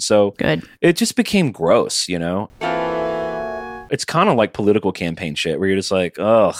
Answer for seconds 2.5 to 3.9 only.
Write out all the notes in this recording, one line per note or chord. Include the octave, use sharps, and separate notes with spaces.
E3 A#3 C4 F4 F#4 A4 E5 G#5